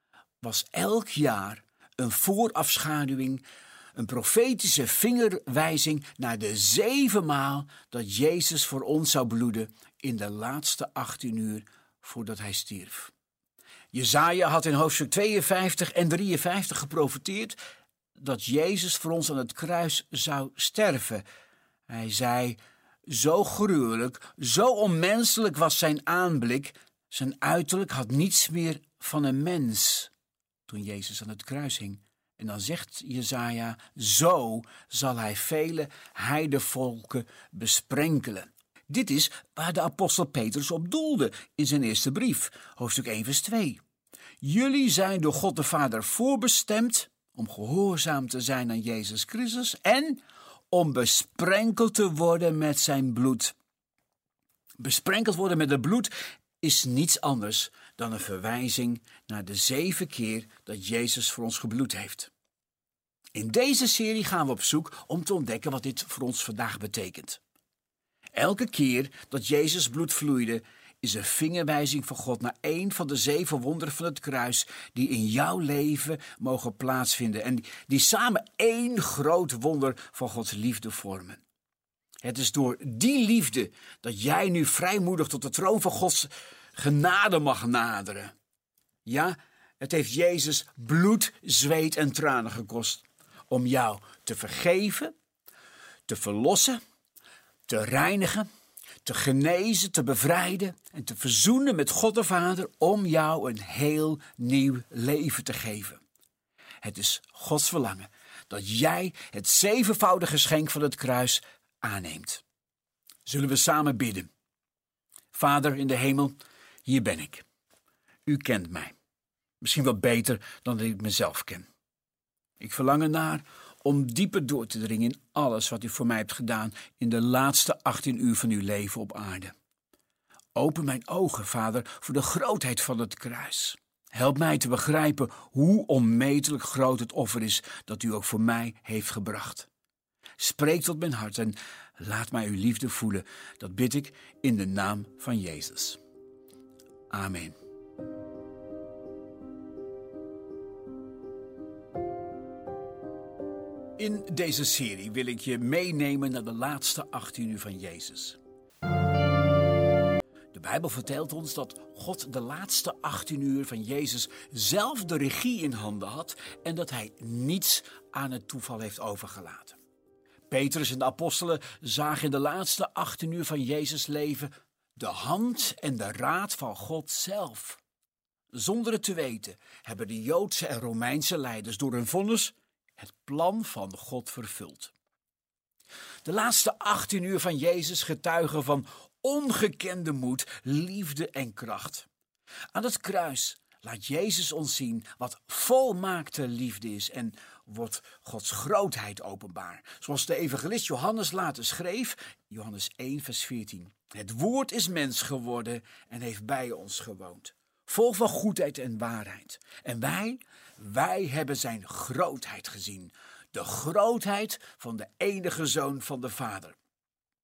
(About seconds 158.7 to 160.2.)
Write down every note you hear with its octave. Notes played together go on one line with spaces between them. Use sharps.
F#2 D3 F3 F5
D5